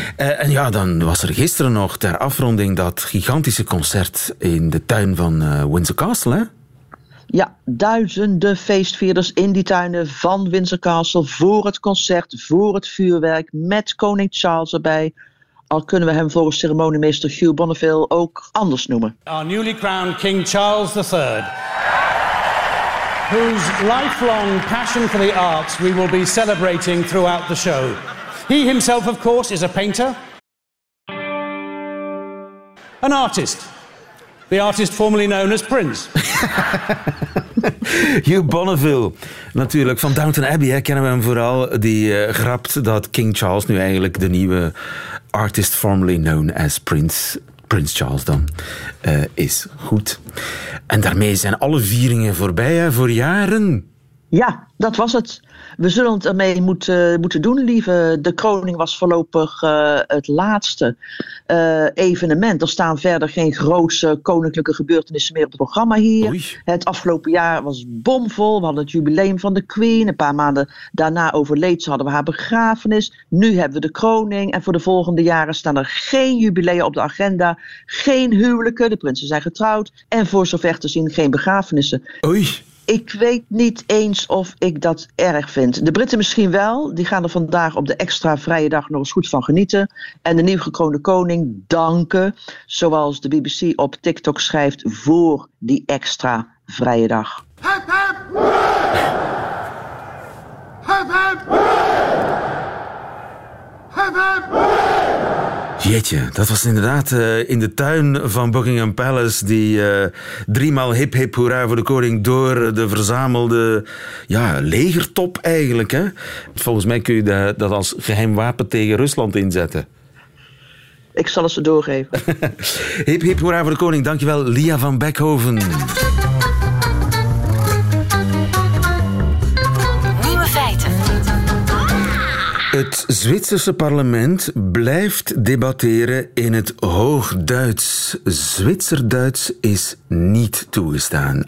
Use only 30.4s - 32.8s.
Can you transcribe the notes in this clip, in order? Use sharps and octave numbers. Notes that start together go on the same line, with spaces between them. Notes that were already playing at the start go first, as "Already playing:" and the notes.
G3 D4